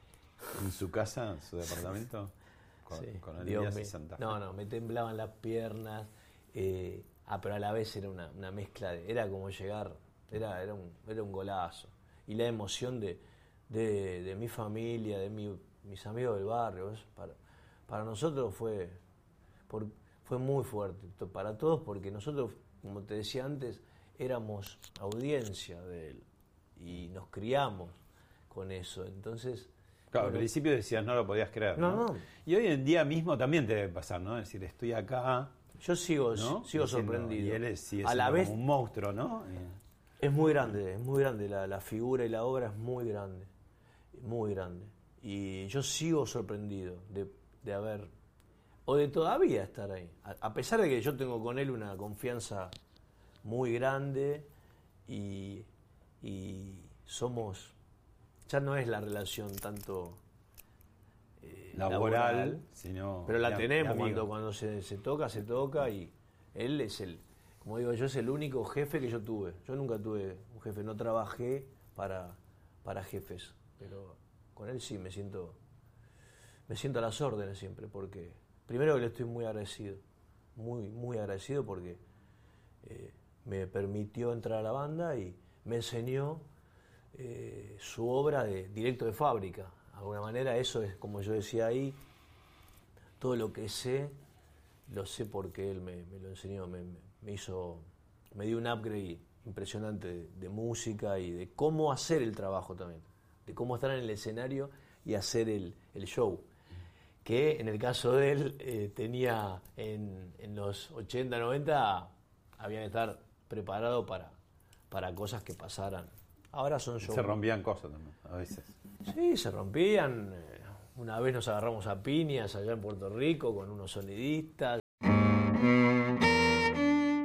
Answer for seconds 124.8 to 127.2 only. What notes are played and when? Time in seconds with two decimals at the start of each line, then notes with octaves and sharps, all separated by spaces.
125.02 D#2 G#2
125.57 B2 B3
126.20 E2 A#4
126.76 D4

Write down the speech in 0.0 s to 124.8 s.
¿En su casa, en su departamento? Con, Sí, con Dios Elías y. Santa Fe. No, no, me temblaban las piernas, eh, ah, pero a la vez era una, una mezcla, de, era como llegar, era, era, un, era un golazo. Y la emoción de, de, de mi familia, de mi- mis amigos del barrio, para, para nosotros fue, por- fue muy fuerte, para todos, porque nosotros, como te decía antes, éramos audiencia de él y nos criamos con eso. Entonces, Claro, al principio decías no lo podías creer. No, No, no. Y hoy en día mismo también te debe pasar, ¿no? Es decir, estoy acá. Yo sigo, ¿no? sigo sorprendido. Y él es, sigue A la vez- como un monstruo, ¿no? Es muy grande, es muy grande. La, la figura y la obra es muy grande. Muy grande. Y yo sigo sorprendido de, de haber. o de todavía estar ahí. A, a pesar de que yo tengo con él una confianza muy grande y, y somos. ya no es la relación tanto. Eh, Laboral, sino Pero la de- tenemos cuando, cuando se, se toca, se toca y él es el, como digo yo, es el único jefe que yo tuve. Yo nunca tuve un jefe, no trabajé para, para jefes, pero con él sí me siento, me siento a las órdenes siempre, porque primero que le estoy muy agradecido, muy, muy agradecido porque eh, me permitió entrar a la banda y me enseñó eh, su obra de directo de fábrica. De alguna manera eso es, como yo decía ahí, todo lo que sé, lo sé porque él me, me lo enseñó, me, me- hizo, me dio un upgrade impresionante de, música y de cómo hacer el trabajo también, de cómo estar en el escenario y hacer el, el show. Que en el caso de él eh, tenía en, en los 80, 90, había que estar preparado para, para cosas que pasaran. Ahora son shows. Se rompían cosas también, a veces. Sí, se rompían. eh, Una vez nos agarramos a piñas allá en Puerto Rico con unos sonidistas.